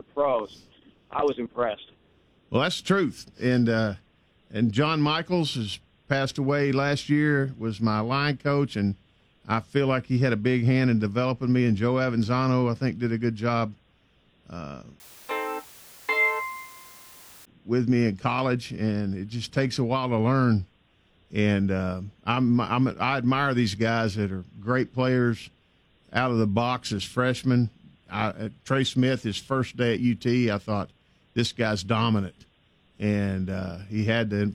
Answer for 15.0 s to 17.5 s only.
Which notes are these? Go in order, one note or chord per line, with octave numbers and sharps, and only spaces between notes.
C4 D#4 A4
D#4 A4 C6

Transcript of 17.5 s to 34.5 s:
with me in college. And it just takes a while to learn. And uh, I'm, I'm I admire these guys that are great players out of the box as freshmen. I, uh, Trey Smith, his first day at UT, I thought this guy's dominant and uh, he had the